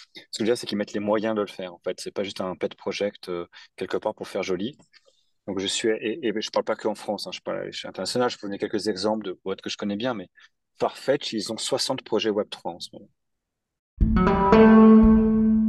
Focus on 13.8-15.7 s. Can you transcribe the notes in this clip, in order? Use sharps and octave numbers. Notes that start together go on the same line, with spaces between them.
A3
F#3
G3
A3
A3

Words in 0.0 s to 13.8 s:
ce que je veux dire, c'est qu'ils mettent les moyens de le faire. En fait, c'est pas juste un pet project euh, quelque part pour faire joli. Donc je suis et, et je parle pas que en France, hein, je, parle, je suis international. Je peux donner quelques exemples de boîtes que je connais bien, mais Farfetch, ils ont 60 projets Web 3 en ce moment.